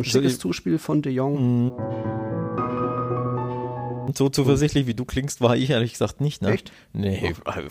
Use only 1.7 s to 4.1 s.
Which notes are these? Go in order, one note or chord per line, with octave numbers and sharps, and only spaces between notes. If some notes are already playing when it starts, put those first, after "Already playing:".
Already playing: B2
A2
A2
E3
B2 D#6
D#6
B2
D#6
B2
C#6
B2 A5
B2
G#5
B2